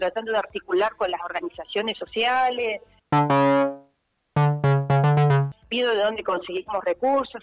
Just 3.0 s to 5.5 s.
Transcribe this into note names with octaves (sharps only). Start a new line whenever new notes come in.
D3
C#3
D3
C#3
C#3
D3
D3
C#3